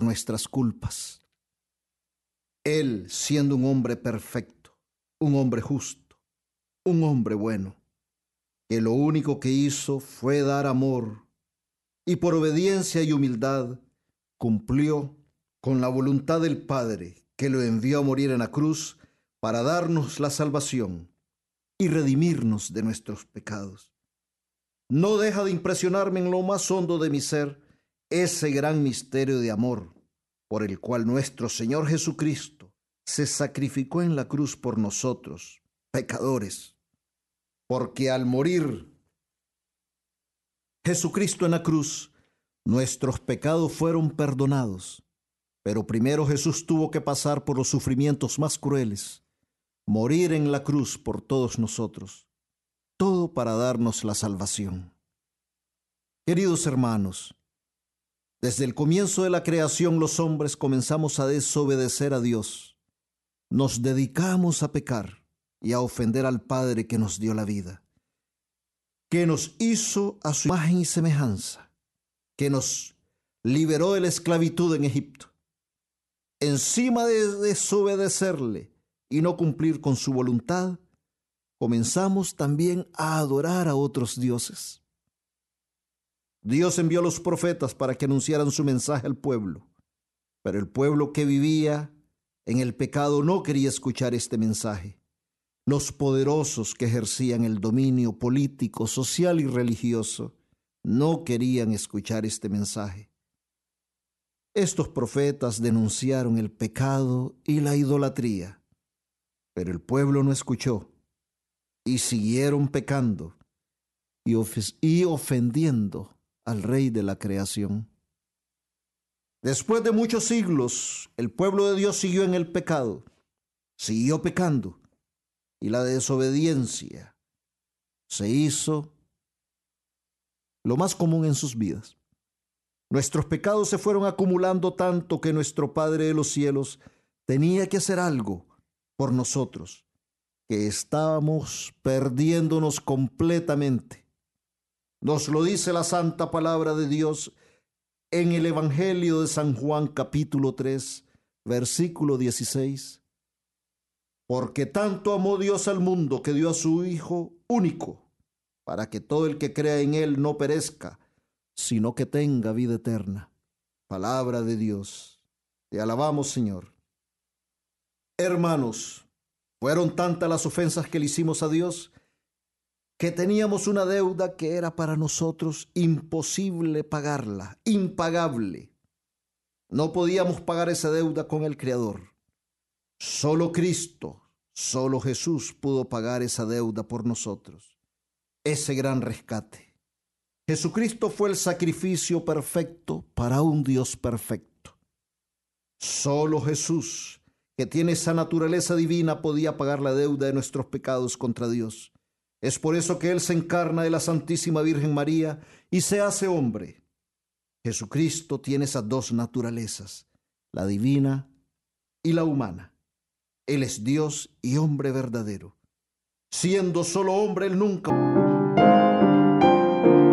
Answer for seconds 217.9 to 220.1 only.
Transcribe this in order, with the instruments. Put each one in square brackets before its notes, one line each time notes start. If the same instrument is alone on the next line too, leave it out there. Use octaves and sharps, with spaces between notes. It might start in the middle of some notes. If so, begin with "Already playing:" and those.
Already playing: [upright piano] C3 F3 G#3 D4 G#5
D3 G3 D4
D#3 G#3 C4 F5
D3 G3 D4
F3 C4 G5
D3 F3 A#3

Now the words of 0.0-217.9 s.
nuestras culpas, Él siendo un hombre perfecto, un hombre justo, un hombre bueno, que lo único que hizo fue dar amor y por obediencia y humildad cumplió con la voluntad del Padre que lo envió a morir en la cruz para darnos la salvación y redimirnos de nuestros pecados. No deja de impresionarme en lo más hondo de mi ser ese gran misterio de amor por el cual nuestro Señor Jesucristo se sacrificó en la cruz por nosotros, pecadores, porque al morir Jesucristo en la cruz, nuestros pecados fueron perdonados, pero primero Jesús tuvo que pasar por los sufrimientos más crueles, morir en la cruz por todos nosotros, todo para darnos la salvación. Queridos hermanos, desde el comienzo de la creación los hombres comenzamos a desobedecer a Dios, nos dedicamos a pecar y a ofender al Padre que nos dio la vida que nos hizo a su imagen y semejanza, que nos liberó de la esclavitud en Egipto. Encima de desobedecerle y no cumplir con su voluntad, comenzamos también a adorar a otros dioses. Dios envió a los profetas para que anunciaran su mensaje al pueblo, pero el pueblo que vivía en el pecado no quería escuchar este mensaje. Los poderosos que ejercían el dominio político, social y religioso no querían escuchar este mensaje. Estos profetas denunciaron el pecado y la idolatría, pero el pueblo no escuchó y siguieron pecando y, ofendiendo al rey de la creación. Después de muchos siglos, el pueblo de Dios siguió en el pecado, siguió pecando, y la desobediencia se hizo lo más común en sus vidas. Nuestros pecados se fueron acumulando tanto que nuestro Padre de los cielos tenía que hacer algo por nosotros, que estábamos perdiéndonos completamente. Nos lo dice la santa palabra de Dios en el Evangelio de San Juan capítulo 3, versículo 16. Porque tanto amó Dios al mundo que dio a su Hijo único, para que todo el que crea en Él no perezca, sino que tenga vida eterna. Palabra de Dios. Te alabamos, Señor. Hermanos, fueron tantas las ofensas que le hicimos a Dios que teníamos una deuda que era para nosotros imposible pagarla, impagable. No podíamos pagar esa deuda con el Creador. Solo Cristo, solo Jesús pudo pagar esa deuda por nosotros, ese gran rescate. Jesucristo fue el sacrificio perfecto para un Dios perfecto. Solo Jesús, que tiene esa naturaleza divina, podía pagar la deuda de nuestros pecados contra Dios. Es por eso que Él se encarna de la Santísima Virgen María y se hace hombre. Jesucristo tiene esas dos naturalezas, la divina y la humana. Él es Dios y hombre verdadero. Siendo solo hombre, Él nunca